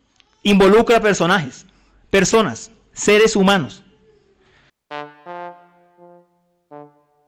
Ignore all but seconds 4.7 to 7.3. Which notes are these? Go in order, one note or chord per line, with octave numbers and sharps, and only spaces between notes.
D3
F3
F3
D3